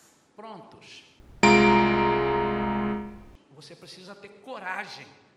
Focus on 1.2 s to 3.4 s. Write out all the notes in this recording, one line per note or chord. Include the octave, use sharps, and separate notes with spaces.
C2 G#3 F4 A#5 D7